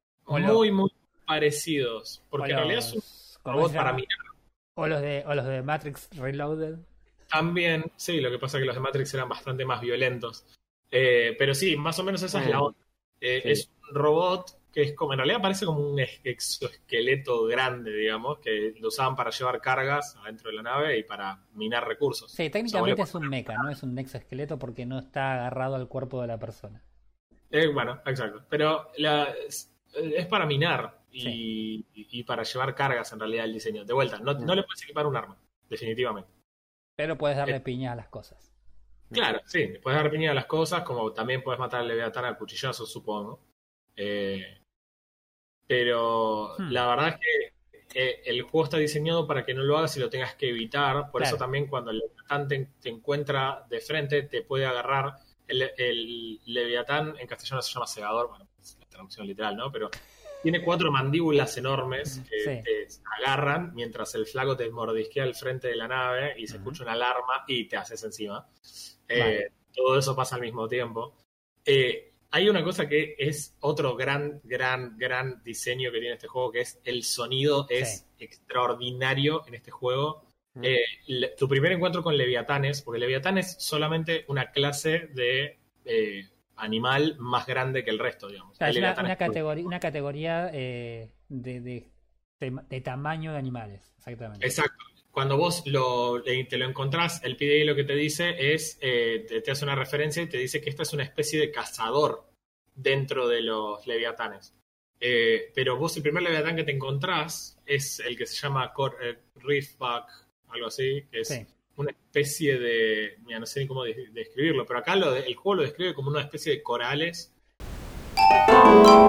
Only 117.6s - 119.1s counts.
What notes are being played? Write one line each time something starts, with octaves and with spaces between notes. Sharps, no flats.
G5 A5
D#5 F#5
A3 B3 C4 A4 F5
G3 A3 E4 G#4
G5 C6 E6